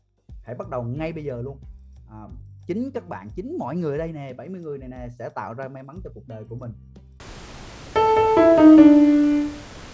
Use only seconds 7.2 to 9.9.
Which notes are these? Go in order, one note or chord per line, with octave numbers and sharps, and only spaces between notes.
A4
A4
E4
D#4
D4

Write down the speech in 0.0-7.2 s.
Hãy bắt đầu ngay bây giờ luôn. À, chính các bạn chính mọi người đây nè 70 người này nè sẽ tạo ra may mắn cho cuộc đời của mình.